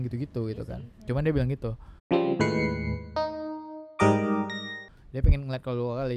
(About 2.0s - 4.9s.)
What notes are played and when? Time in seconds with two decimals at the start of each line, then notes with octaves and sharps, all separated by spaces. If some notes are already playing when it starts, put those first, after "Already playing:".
2.11 C#3 F3 G3 C4
2.39 D#2 A2 G#3 B4 C7 C#7
3.16 D#4
3.99 G#2 G3 G4 A#4 D#5 D6
4.50 A#6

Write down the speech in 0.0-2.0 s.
gitu-gitu gitu kan. Cuman dia bilang gitu.